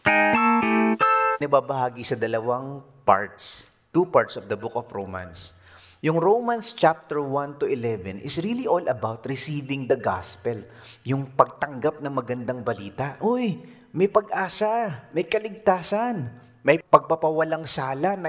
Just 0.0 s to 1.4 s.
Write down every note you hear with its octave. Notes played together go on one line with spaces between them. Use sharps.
G#3 D#4 G5 G#5
A#3 A5 C#6 E6
A3 E4 G4 G#5
A4 C5 A5 E6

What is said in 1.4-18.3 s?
nababahagi sa dalawang parts, two parts of the Book of Romans. Yung Romans chapter 1 to 11 is really all about receiving the gospel. Yung pagtanggap ng magandang balita. Uy, may pag-asa, may kaligtasan, may pagpapawalang sala na